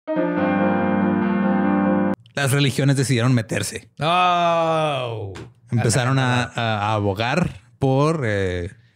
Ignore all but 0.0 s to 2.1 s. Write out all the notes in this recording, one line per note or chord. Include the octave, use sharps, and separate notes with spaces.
D#4
F3 D4
G2 C4
F3 A#3
G2
F3
G2
F3 C4
G2 D4
F3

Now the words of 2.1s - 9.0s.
las religiones decidieron meterse. Oh. Empezaron a, abogar por eh,